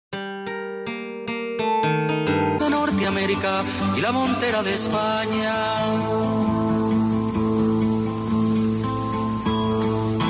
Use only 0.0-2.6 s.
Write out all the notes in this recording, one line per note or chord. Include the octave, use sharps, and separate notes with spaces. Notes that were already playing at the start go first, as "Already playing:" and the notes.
G3
A#4
A#3
A#3
A3
D#3
D#4
G2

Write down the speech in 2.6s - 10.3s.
de Norteamérica y la montera de España.